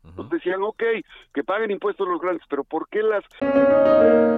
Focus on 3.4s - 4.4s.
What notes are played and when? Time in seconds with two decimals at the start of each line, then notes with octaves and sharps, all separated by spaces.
3.42 C#4
3.56 C#4
3.70 D#4
3.85 D#4
4.00 A#3